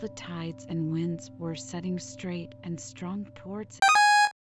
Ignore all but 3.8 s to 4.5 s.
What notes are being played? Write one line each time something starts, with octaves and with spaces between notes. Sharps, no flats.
G5
D#6
G#5